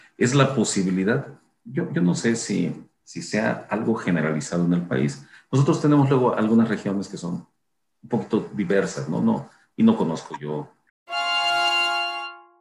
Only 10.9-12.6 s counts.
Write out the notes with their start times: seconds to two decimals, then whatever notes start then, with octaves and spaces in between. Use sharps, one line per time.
11.10 F4 F5 G#5 C#6 F6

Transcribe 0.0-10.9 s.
es la posibilidad, yo, yo no sé si, si sea algo generalizado en el país. Nosotros tenemos luego algunas regiones que son un poquito diversas, ¿no? no y no conozco yo